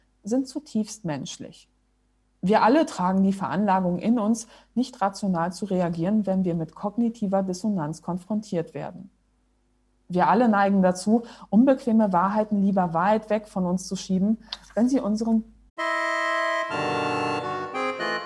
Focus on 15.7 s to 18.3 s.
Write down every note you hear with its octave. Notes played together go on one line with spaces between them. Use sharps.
E4 D#5 E5 C6
G2 B2 D3 D#3 A5 F6
G2 F#4
C4 G#4 G5
E3 A3 F4 D#5 F#6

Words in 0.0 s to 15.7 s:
sind zutiefst menschlich. Wir alle tragen die Veranlagung in uns, nicht rational zu reagieren, wenn wir mit kognitiver Dissonanz konfrontiert werden. Wir alle neigen dazu, unbequeme Wahrheiten lieber weit weg von uns zu schieben, wenn sie unseren,